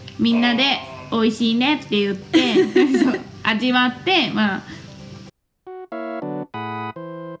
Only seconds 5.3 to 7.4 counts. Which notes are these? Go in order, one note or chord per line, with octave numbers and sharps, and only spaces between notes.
F#4
A#3 E4 C#5 E5 F5
D3 F#3 B3 D4
A2 G#4 F#5 B5 D#6
E3 C5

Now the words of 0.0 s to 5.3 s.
みんなで美味しいねって言ってそう味わってまあ